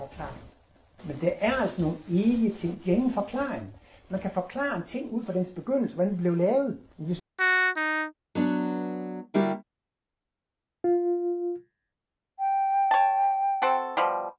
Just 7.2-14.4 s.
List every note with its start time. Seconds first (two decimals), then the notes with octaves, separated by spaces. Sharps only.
7.40 F#4
7.76 D#4
8.35 F#3 B3 D4
9.34 D3 G3 A#3 E4 F#4 G4
10.84 F4
12.39 G5
12.91 C#5 A5
13.62 C4 F#4 A4
13.97 B2 F3 G3